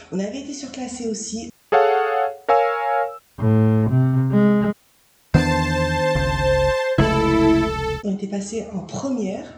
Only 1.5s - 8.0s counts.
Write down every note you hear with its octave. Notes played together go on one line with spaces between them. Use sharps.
G#4 A4 C#5 F5 F#5
A#4 C#5 F5 G#5 E6
A2
C3
G#3
E2 D#3 B3 D4 C5 A5
G1 C#2 C#3
F1 C#2 C#3 A3 E4 A4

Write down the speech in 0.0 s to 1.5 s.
On avait été surclassés aussi.